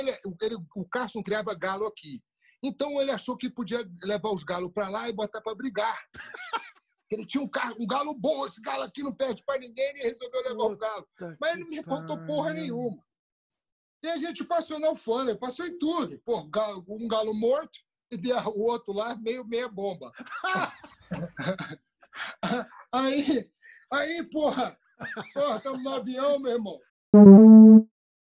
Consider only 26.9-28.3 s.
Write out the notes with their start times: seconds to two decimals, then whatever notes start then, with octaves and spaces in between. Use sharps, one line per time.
27.14 G#3
27.26 G3
27.38 A3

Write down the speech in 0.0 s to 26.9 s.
Ele, o Carson criava galo aqui. Então ele achou que podia levar os galos para lá e botar para brigar. Ele tinha um, carro, um galo bom, esse galo aqui não perde para ninguém, ele resolveu levar Puta o galo. Mas ele não me contou porra nenhuma. E a gente passou na alfândega, passou em tudo. Pô, um galo morto e o outro lá meio meia bomba. aí, aí, porra, porra, estamos no avião, meu irmão.